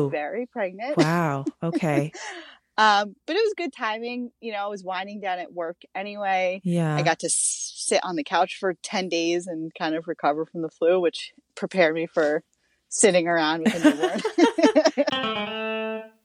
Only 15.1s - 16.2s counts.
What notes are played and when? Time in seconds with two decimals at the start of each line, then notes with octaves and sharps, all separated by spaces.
15.12 C4
15.23 A3
15.36 G#3
15.47 A3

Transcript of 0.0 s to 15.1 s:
was very pregnant. Wow. Okay. Um, but it was good timing. You know, I was winding down at work anyway. Yeah. I got to sit on the couch for 10 days and kind of recover from the flu, which prepared me for sitting around with a newborn.